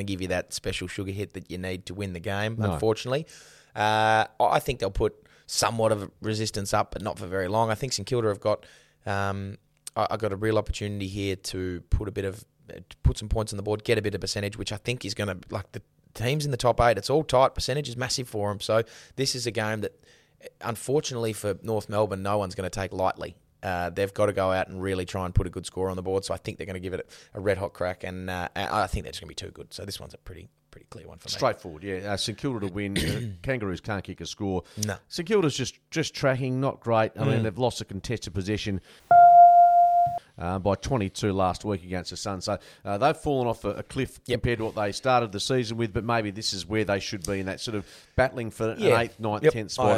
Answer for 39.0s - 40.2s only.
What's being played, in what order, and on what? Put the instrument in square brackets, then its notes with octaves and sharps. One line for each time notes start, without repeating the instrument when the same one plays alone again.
[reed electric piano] F5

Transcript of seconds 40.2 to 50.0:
uh, by 22 last week against the Sun. So uh, they've fallen off a, a cliff compared to what they started the season with. But maybe this is where they should be in that sort of battling for Yeah. an eighth, ninth, Yep, tenth I spot.